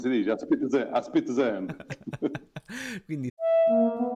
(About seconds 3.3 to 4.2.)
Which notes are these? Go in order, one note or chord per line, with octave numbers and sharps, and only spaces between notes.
E5
A#3
B3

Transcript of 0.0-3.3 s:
si dice, aspetta, aspetta sempre. Quindi